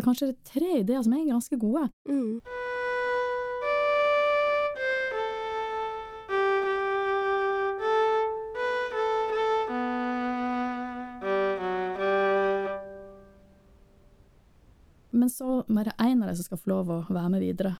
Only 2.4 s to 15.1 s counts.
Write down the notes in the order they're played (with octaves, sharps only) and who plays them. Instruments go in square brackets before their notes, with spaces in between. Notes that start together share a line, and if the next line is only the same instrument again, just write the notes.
[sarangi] B4
D5
C5
A4
G4
G4
A4
B4
A4
A4
B3
G3
F#3
G3